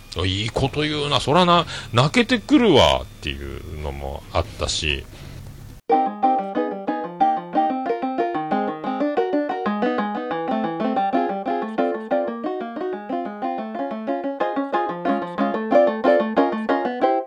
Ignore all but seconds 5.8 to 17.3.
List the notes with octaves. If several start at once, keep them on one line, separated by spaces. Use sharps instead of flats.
C4 D#4 G4 A#4
G#3
C4 D#4 G4 A#4
G3
B3 D#4 G#4 B4
G3
B3 D#4 G#4 B4
F3
A#3 D#4 G4
F3
A#3 D#4 G4
C4
F4 A#4
C4
F4 A#4
D#3
G#3 C4
D#3
G#3 C4
D4
F#4 A#4
D4
F#4 A#4
G#3
B3 D#4
G#3
B3 D#4
E3
A3 C4
E3
A3 C4
G3
C4 F4 G#4
G3
C4 F4 G#4
A3
C4 F4 A4 D5
A3
C4 F4 A4 D5
A#3
D#4 F#4
A#3
D#4 F#4
G#3
C4 F4
G#3
C4 F4
A3
C#4 F4
A3
C#4 F4
C#4
F4 G#4 C5 D#5
C#4
F4 G#4 C5 D#5
F3
G#3 C#4 F4
F3
G#3 C#4 F4
A3
C4 F4 A4 D5
A3
C4 F4 A4 D5
A3
C#4 F4 A#4 D#5
A3
C#4 F4 A#4 D#5
B3
E4 G4 C5